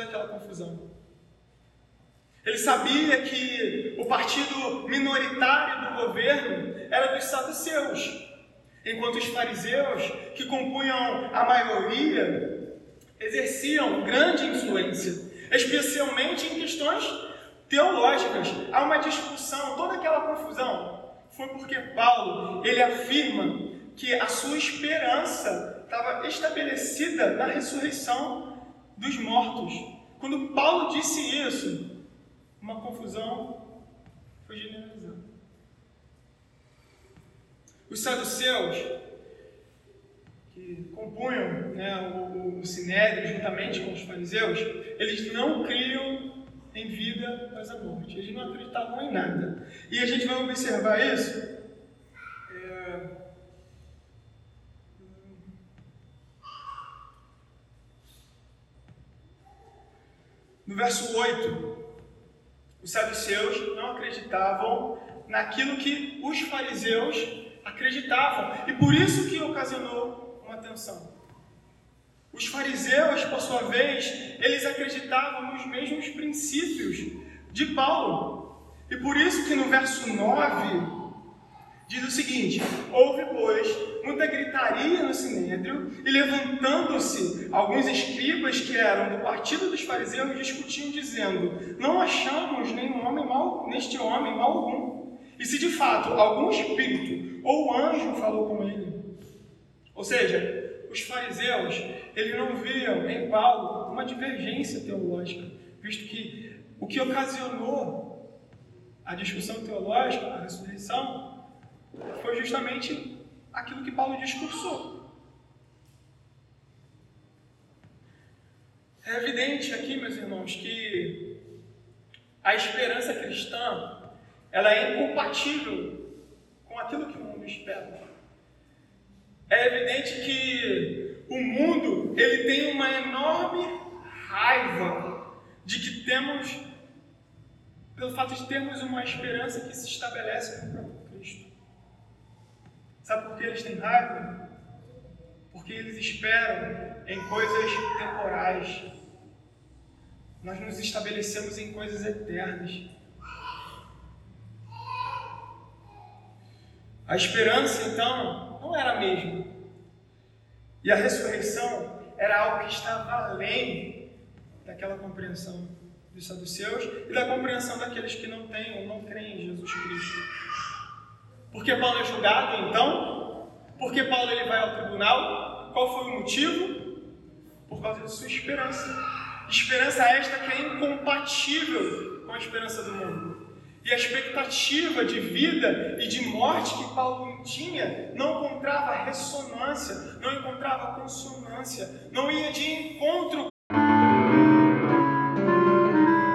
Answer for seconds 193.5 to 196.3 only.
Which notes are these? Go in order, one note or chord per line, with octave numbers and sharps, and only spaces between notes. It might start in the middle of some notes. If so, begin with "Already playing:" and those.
G#2
A2 D4
A2
A#2
C3
B2
C#3
C3 D#4
D3
C#3 E4
G3
F#3 F4
G3
G#3
D#4
E4